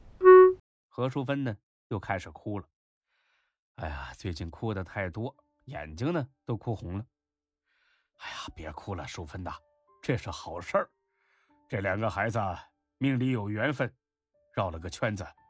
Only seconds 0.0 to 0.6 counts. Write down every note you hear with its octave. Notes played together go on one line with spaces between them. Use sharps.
F#4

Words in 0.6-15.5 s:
何淑芬呢，又开始哭了。哎呀，最近哭的太多，眼睛呢都哭红了。哎呀，别哭了，淑芬呐，这是好事儿。这两个孩子命里有缘分，绕了个圈子，